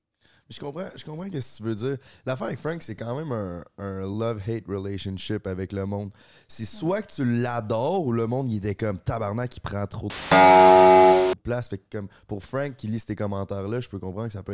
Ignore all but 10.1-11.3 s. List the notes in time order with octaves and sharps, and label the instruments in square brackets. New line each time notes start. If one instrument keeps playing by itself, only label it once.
[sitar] F#2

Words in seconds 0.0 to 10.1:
Je comprends, je comprends ce que tu veux dire. L'affaire avec Frank, c'est quand même un, un love-hate relationship avec le monde. C'est soit que tu l'adores ou le monde, il était comme tabarnak qui prend trop